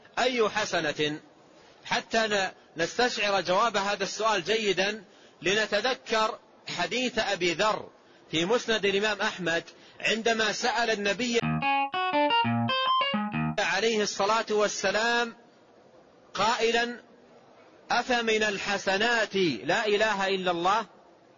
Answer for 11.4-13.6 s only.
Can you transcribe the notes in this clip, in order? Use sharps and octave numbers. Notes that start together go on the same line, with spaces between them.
D#2
C#4
F#4
D4
A#4
A#2
C5
C6
C#5
G#3
D#2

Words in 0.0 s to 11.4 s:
أي حسنة؟ حتى نستشعر جواب هذا السؤال جيدا لنتذكر حديث أبي ذر في مسند الإمام أحمد عندما سأل النبي